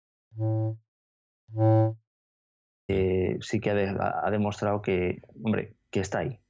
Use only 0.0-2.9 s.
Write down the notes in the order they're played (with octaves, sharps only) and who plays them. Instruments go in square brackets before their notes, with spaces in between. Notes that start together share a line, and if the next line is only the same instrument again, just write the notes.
[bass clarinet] A2
A2